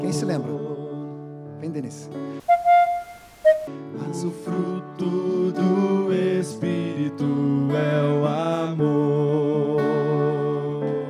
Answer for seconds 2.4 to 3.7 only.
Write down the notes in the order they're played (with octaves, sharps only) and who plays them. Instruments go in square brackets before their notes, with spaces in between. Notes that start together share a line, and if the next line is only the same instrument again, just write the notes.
[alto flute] F5
F5
D#5